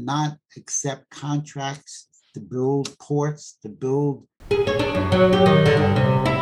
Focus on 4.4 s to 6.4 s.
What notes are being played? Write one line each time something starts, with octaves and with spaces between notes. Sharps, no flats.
G#4
C#5
D4
F#2
F#3
G4
D#3
D3
G2
C3
E4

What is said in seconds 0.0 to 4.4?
not accept contracts to build ports, to build